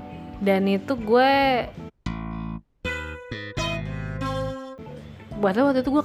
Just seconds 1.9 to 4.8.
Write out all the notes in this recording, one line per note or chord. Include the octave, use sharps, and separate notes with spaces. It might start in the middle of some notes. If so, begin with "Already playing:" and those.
A1
D#2 B4
G#2
G#1 B2 E4 D#5
C3
C4